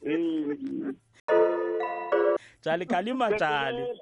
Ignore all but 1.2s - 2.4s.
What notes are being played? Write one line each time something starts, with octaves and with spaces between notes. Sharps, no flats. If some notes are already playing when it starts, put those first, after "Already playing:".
F4 A4 B4 C5 D#5 A#5
F5 B5
F4 G#4 B4 C5 D5